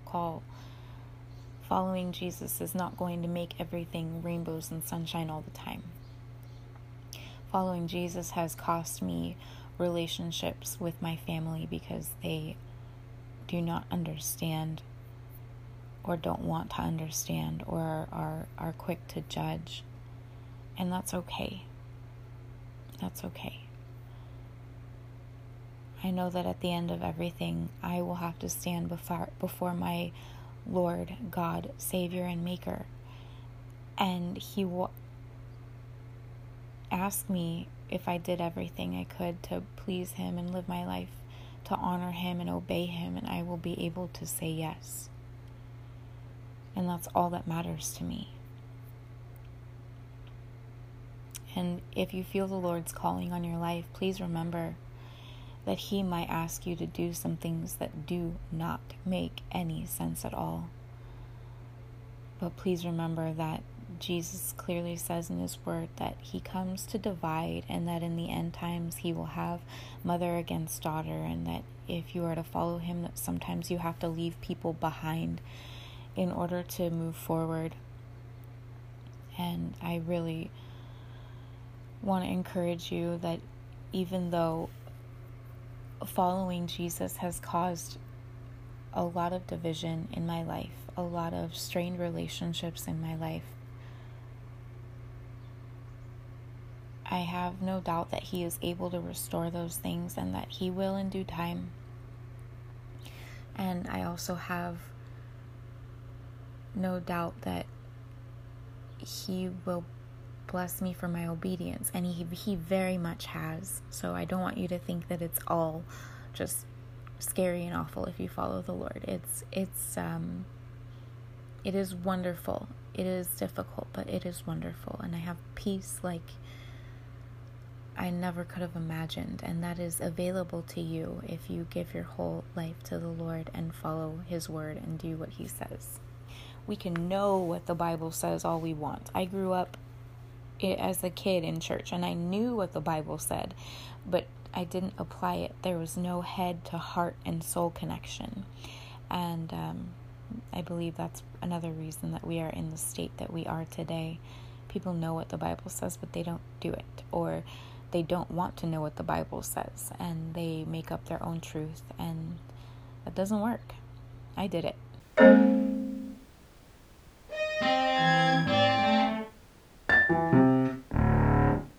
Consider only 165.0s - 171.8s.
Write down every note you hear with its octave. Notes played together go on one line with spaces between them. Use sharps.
G#3 A#3 C4 A4 C5 D#5
D#5
C4
E3 G#6
A2 C4 D5
A3
A6
E3
C3
D1